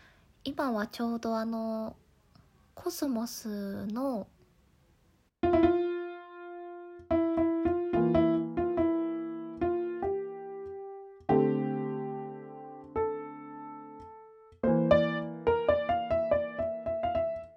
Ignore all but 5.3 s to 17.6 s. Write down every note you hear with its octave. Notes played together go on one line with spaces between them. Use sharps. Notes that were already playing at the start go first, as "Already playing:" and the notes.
F4
E4
F4
E4
E4
F4
E3 A#3 F4
E4
F4
E4
F4
G4
D3 A3 C4 G4
A4
E3 A#3 C5
D5
A#4
D5
F5
E5
D5
E5
E5
F5
E5